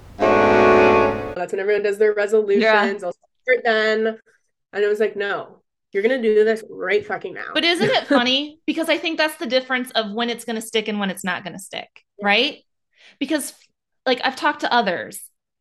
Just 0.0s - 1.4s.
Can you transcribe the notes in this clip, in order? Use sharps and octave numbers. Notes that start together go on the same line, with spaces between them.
G#2 B2 A3 C#4 D4 F#4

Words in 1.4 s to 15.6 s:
that's when everyone does their resolutions. Yeah. i'll start then. And it was like no you're gonna do this right fucking now. But isn't it funny? because I think that's the difference of when it's gonna stick and when it's not gonna stick, right? Because like I've talked to others,